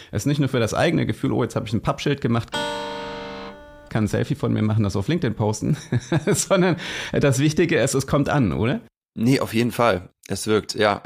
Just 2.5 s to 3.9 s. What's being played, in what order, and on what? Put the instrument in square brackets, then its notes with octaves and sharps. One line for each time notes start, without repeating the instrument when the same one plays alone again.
[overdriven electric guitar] G3 A#4 [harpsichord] D4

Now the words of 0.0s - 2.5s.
Es ist nicht nur für das eigene Gefühl, oh, jetzt habe ich ein Pappschild gemacht,